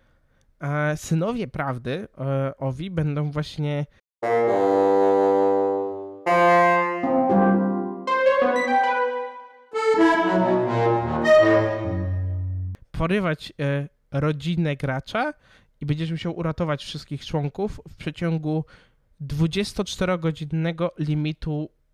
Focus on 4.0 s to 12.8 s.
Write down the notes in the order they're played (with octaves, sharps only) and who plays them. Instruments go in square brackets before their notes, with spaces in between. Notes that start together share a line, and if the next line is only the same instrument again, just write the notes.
[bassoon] A#2
G2
F3
[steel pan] C4
G3 F4 G4
[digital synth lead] C5
C#5
B3
B6
G5
B4
[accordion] A4
E4
F#3
B2
A#2
D#2
D#5
A2
[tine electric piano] F#2